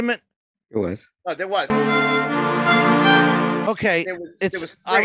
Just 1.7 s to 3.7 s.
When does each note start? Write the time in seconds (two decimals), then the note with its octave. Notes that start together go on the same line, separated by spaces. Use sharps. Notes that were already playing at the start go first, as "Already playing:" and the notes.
Already playing: D3 A3 C4
1.93 F5
2.29 D3 F3 A#3 D4
2.67 F5
3.04 G5